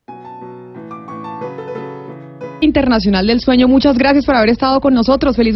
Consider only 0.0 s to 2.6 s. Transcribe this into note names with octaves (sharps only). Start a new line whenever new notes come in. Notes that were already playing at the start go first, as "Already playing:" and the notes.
B2 G#5
F#3
A5
B2 F#3
A2 E3
D6
A2 E3 C#6
A5
C#3 F#3 B4
A4
B4
C#3 F#3 A4
C#3 E3
C#3 E3 B4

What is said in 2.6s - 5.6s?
Internacional del Sueño. Muchas gracias por haber estado con nosotros. Feliz